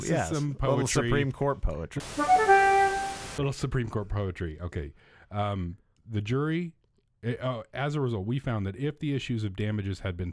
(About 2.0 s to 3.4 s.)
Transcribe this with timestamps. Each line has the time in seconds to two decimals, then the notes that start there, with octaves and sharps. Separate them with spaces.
2.17 D4
2.27 F#5
2.37 A4
2.46 G4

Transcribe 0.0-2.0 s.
This yes, is some little. Supreme Court poetry.